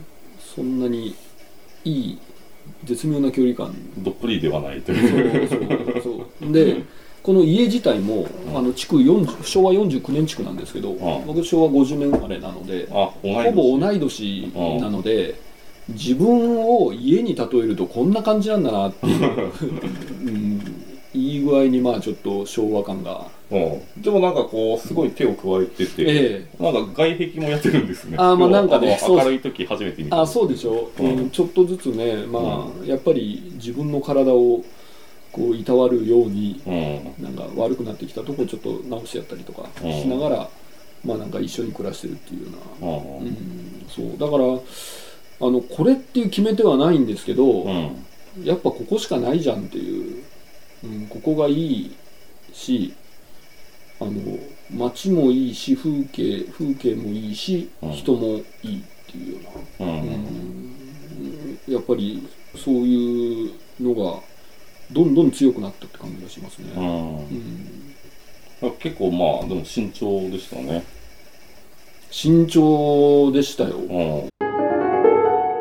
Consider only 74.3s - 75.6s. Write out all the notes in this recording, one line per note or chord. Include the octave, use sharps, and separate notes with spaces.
G#4
D4
F4
F#4
G#4
A4
F#5